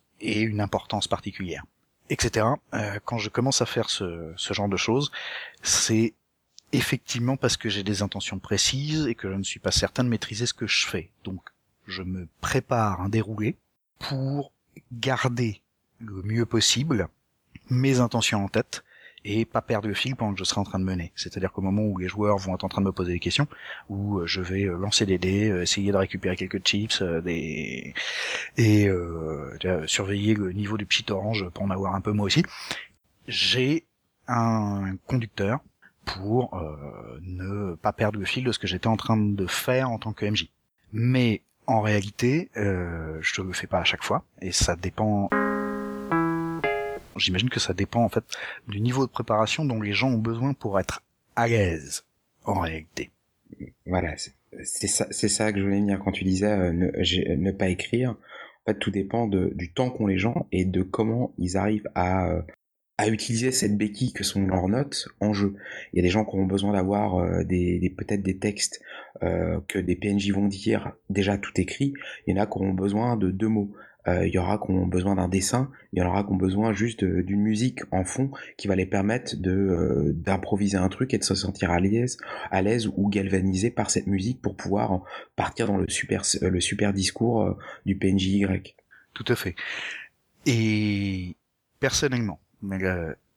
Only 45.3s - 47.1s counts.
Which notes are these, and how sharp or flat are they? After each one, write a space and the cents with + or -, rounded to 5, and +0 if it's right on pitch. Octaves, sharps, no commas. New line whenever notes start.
G#3 -15 C4 +40
E3 +0 E4 +0
G#4 +0 D5 +0 F5 -25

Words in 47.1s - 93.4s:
J'imagine que ça dépend en fait du niveau de préparation dont les gens ont besoin pour être à l'aise. En réalité. Voilà, c'est ça, c'est ça que je voulais dire quand tu disais euh, ne, ne, pas écrire. En fait, tout dépend de, du temps qu'ont les gens et de comment ils arrivent à euh, à utiliser cette béquille que sont leurs notes en jeu. Il y a des gens qui auront besoin d'avoir euh, des, des peut-être des textes euh, que des PNJ vont dire déjà tout écrit. Il y en a qui auront besoin de deux mots. Euh, il y aura qui auront besoin d'un dessin. Il y en aura qui ont besoin juste d'une musique en fond qui va les permettre de d'improviser un truc et de se sentir à l'aise, à l'aise ou galvanisé par cette musique pour pouvoir partir dans le super le super discours du PNJ Y. Tout à fait. Et personnellement, mais a